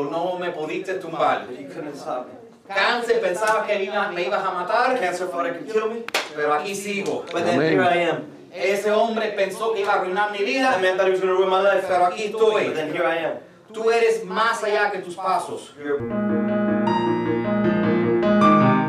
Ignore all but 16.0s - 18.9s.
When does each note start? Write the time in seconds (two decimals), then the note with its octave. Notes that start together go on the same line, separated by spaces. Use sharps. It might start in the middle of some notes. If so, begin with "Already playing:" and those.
Already playing: A#2
16.10 G#3
16.29 A#2
16.48 G#3
16.68 A#2
16.87 F3 A#5
17.06 A#2
17.25 A#2
17.44 G#3
17.64 F3
17.83 A#2
18.03 A#2
18.23 G#3
18.41 D#3 D6
18.60 C3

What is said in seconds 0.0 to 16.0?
no me pudiste tumbar. but you couldn't stop me. Cáncer, pensabas que me iba- me ibas a matar, Cancer thought it could kill me, pero aquí sigo. but then here I am. Ese hombre pensó que iba a arruinar mi That vida, man thought he was gonna ruin my life, pero aquí but estoy. then here I am. Tú eres más allá que tus pasos. You're